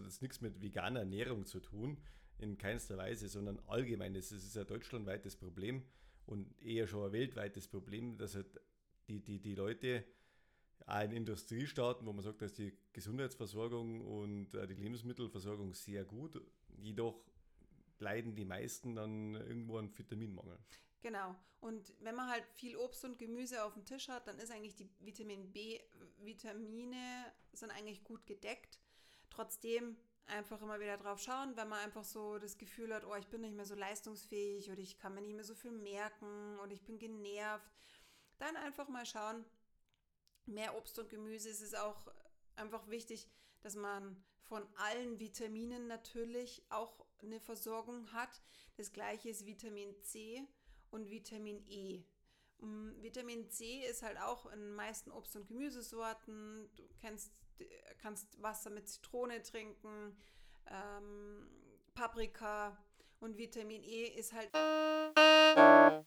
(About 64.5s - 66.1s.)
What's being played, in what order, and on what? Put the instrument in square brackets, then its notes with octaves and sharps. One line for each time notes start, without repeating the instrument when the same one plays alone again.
[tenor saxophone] D#4
D#4
[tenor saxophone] D#3 [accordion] D4 E4 C#5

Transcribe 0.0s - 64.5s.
hat jetzt nichts mit veganer Ernährung zu tun, in keinster Weise, sondern allgemein. Das ist ein deutschlandweites Problem und eher schon ein weltweites Problem, dass halt die, die, die Leute auch in Industriestaaten, wo man sagt, dass die Gesundheitsversorgung und die Lebensmittelversorgung sehr gut, jedoch leiden die meisten dann irgendwo an Vitaminmangel. Genau. Und wenn man halt viel Obst und Gemüse auf dem Tisch hat, dann ist eigentlich die Vitamin B-Vitamine sind eigentlich gut gedeckt. Trotzdem einfach immer wieder drauf schauen, wenn man einfach so das Gefühl hat, oh, ich bin nicht mehr so leistungsfähig oder ich kann mir nicht mehr so viel merken und ich bin genervt. Dann einfach mal schauen, mehr Obst und Gemüse. Es ist auch einfach wichtig, dass man von allen Vitaminen natürlich auch eine Versorgung hat. Das gleiche ist Vitamin C und Vitamin E. Um, Vitamin C ist halt auch in den meisten Obst- und Gemüsesorten. Du kennst, kannst Wasser mit Zitrone trinken, ähm, Paprika und Vitamin E ist halt